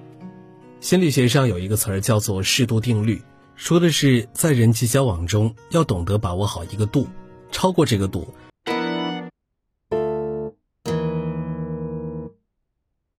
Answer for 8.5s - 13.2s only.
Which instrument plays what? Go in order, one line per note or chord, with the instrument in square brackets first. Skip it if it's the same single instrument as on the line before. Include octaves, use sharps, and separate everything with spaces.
[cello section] F3 D4 [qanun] B3 A#4 [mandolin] E4 D#5 [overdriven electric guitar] F#5
[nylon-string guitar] D2 F4 A4 E5
[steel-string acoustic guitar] D#2 E3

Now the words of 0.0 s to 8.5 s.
心理学上有一个词儿叫做适度定律，说的是在人际交往中要懂得把握好一个度，超过这个度，